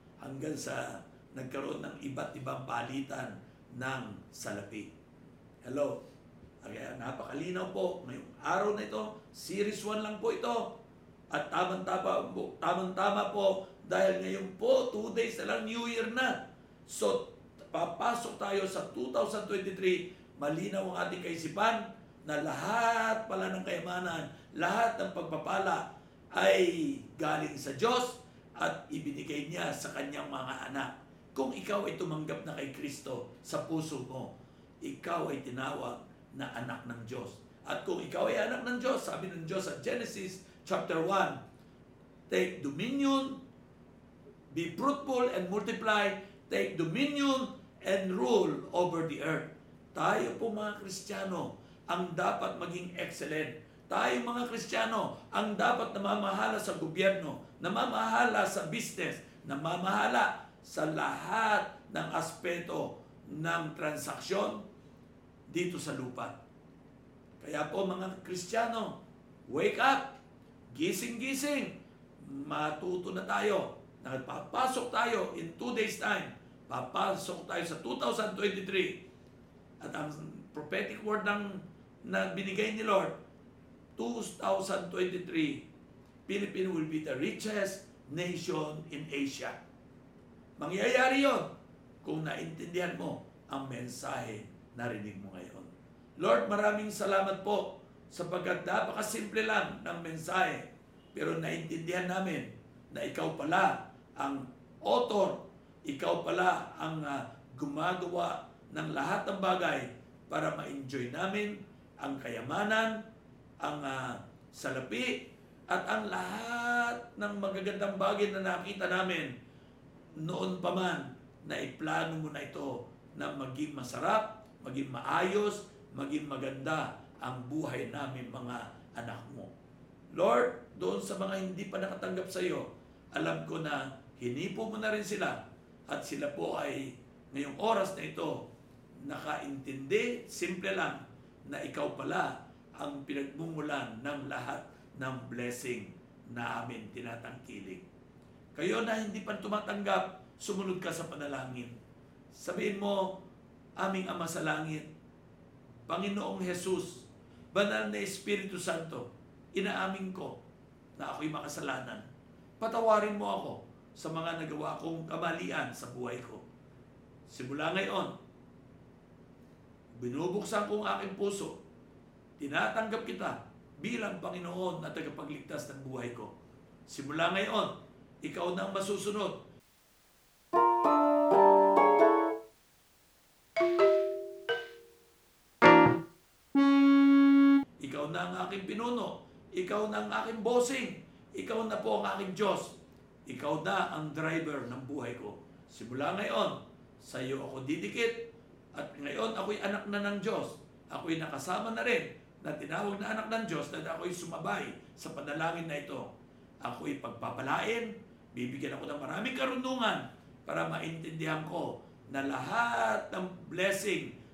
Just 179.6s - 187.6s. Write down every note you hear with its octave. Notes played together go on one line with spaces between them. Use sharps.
F4 A#4
D4 E5 D#6 E6
G3 A#3 D4 A5
A#3 G#4 C#5
E4 A4 F#5
F4 E5
G4 D#5
A#4
E3 A#3 D4 E4 F#4 A#4
C#4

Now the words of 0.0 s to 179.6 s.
hanggang sa nagkaroon ng iba't ibang palitan ng salapi. Hello? Kaya napakalinaw po, ngayong araw na ito, series 1 lang po ito. At tamang-tama po, tamang-tama po dahil ngayon po, 2 days na lang New Year na. So, papasok tayo sa 2023, malinaw ang ating kaisipan na lahat pala ng kayamanan, lahat ng pagpapala ay galing sa Diyos at ibinigay niya sa kanyang mga anak. Kung ikaw ay tumanggap na kay Kristo sa puso mo, ikaw ay tinawag na anak ng Diyos. At kung ikaw ay anak ng Diyos, sabi ng Diyos sa Genesis chapter 1, take dominion, be fruitful and multiply, take dominion and rule over the earth. Tayo po mga Kristiyano ang dapat maging excellent. Tayo mga Kristiyano ang dapat namamahala sa gobyerno, namamahala sa business, namamahala sa lahat ng aspeto ng transaksyon dito sa lupa. Kaya po mga Kristiyano, wake up! Gising-gising! Matuto na tayo. Nagpapasok tayo in two days time. Papasok tayo sa 2023. At ang prophetic word ng na binigay ni Lord, 2023, Philippines will be the richest nation in Asia. Mangyayari yon kung naintindihan mo ang mensahe narinig mo ngayon. Lord, maraming salamat po sapagkat napakasimple lang ng mensahe pero naintindihan namin na ikaw pala ang author, ikaw pala ang uh, gumagawa ng lahat ng bagay para ma-enjoy namin ang kayamanan, ang uh, salapi, at ang lahat ng magagandang bagay na nakita namin noon pa man na iplano mo na ito na maging masarap, maging maayos, maging maganda ang buhay namin mga anak mo. Lord, doon sa mga hindi pa nakatanggap sa iyo, alam ko na hinipo mo na rin sila at sila po ay ngayong oras na ito nakaintindi, simple lang, na ikaw pala ang pinagmumulan ng lahat ng blessing na amin tinatangkilik. Kayo na hindi pa tumatanggap, sumunod ka sa panalangin. Sabihin mo, aming Ama sa Langit, Panginoong Jesus, Banal na Espiritu Santo, inaamin ko na ako'y makasalanan. Patawarin mo ako sa mga nagawa kong kamalian sa buhay ko. Simula ngayon, binubuksan ko ang aking puso. Tinatanggap kita bilang Panginoon at tagapagligtas ng buhay ko. Simula ngayon, ikaw na ang masusunod.